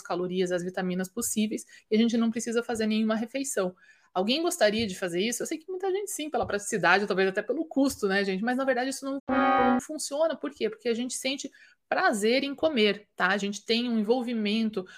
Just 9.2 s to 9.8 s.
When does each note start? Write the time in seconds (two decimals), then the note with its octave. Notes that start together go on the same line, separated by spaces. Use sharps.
9.28 C4 C#4 F#4 B4 D#5 G5
9.58 B3